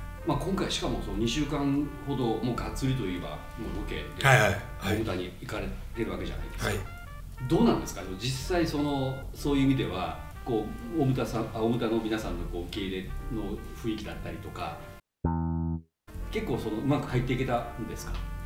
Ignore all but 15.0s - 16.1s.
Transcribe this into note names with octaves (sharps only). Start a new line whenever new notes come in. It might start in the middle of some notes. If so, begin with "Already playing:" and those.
E2